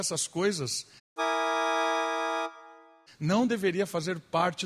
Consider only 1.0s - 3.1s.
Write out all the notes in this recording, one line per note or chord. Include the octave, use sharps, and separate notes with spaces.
E4 A#4 G#5 D6 D#6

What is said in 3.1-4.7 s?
não deveria fazer parte